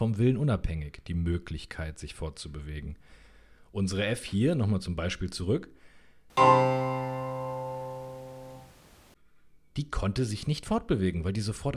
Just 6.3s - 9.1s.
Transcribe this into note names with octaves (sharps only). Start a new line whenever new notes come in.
C3 A5 B5 C6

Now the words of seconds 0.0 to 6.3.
vom Willen unabhängig, die Möglichkeit, sich fortzubewegen. Unsere F hier, nochmal zum Beispiel zurück,